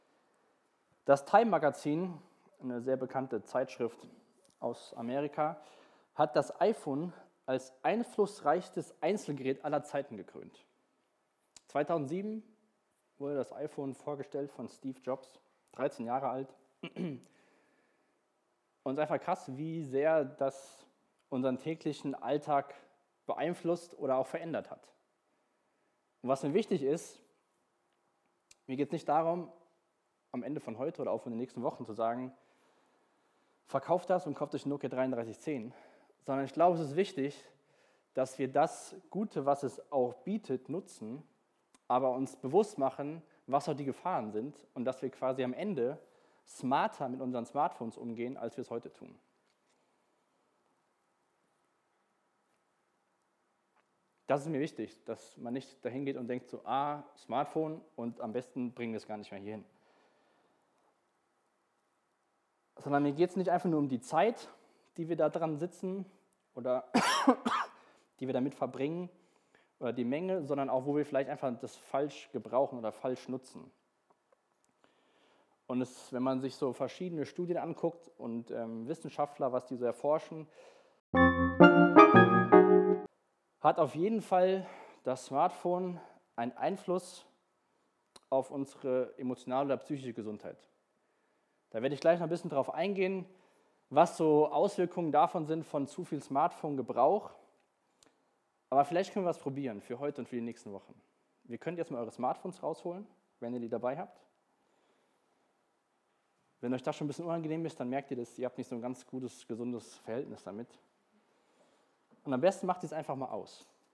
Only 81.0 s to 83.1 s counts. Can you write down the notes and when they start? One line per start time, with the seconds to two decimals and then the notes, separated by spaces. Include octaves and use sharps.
81.14 F2 C4 C#6 A6
81.60 F3 D4 F5 F6
81.96 D#4 E4 G#4 D#5 D6 D#6
82.14 A#2 F#3 G5 D#6 G#6
82.52 F#3 D#4 F#4 G#4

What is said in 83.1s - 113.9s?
hat auf jeden Fall das Smartphone einen Einfluss auf unsere emotionale oder psychische Gesundheit. Da werde ich gleich noch ein bisschen drauf eingehen, was so Auswirkungen davon sind von zu viel Smartphone-Gebrauch. Aber vielleicht können wir was probieren für heute und für die nächsten Wochen. Ihr könnt jetzt mal eure Smartphones rausholen, wenn ihr die dabei habt. Wenn euch das schon ein bisschen unangenehm ist, dann merkt ihr, dass ihr habt nicht so ein ganz gutes, gesundes Verhältnis damit. Und am besten macht ihr es einfach mal aus.